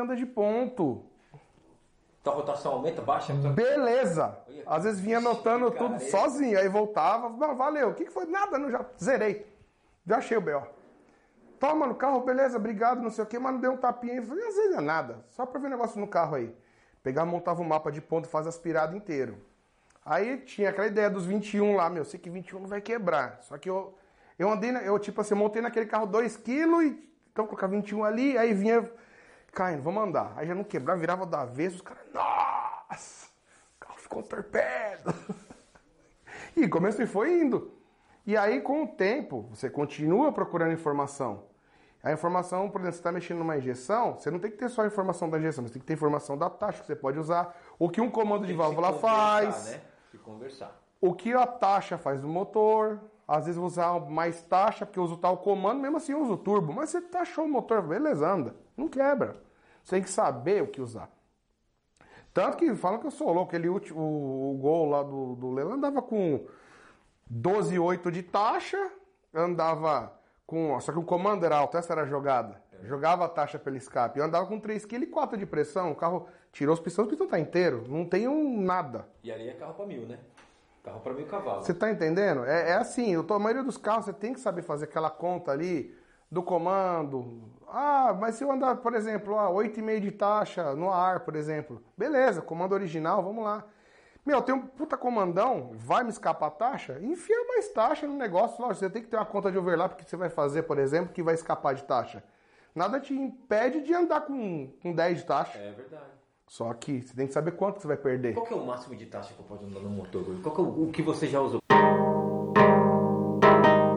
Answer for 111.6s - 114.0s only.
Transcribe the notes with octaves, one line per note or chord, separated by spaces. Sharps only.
G#2 D#3 G3 D#4
G#2 D#3 G3
G#2 D#3 G3 E4
D#4